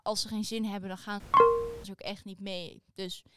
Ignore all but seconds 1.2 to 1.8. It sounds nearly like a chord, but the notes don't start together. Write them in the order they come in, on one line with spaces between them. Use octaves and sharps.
C#6 C6 A#4